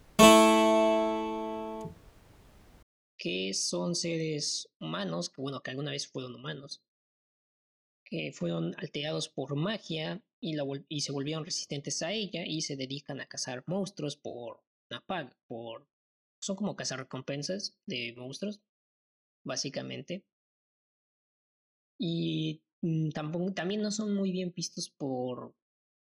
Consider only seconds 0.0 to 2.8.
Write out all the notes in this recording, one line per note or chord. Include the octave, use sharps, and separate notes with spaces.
A3 E4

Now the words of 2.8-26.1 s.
que son seres humanos, que bueno, que alguna vez fueron humanos, que fueron alterados por magia y, se volvieron resistentes a ella y se dedican a cazar monstruos por una por... son como cazar recompensas de monstruos, básicamente. Y mm, tampoco, también no son muy bien vistos por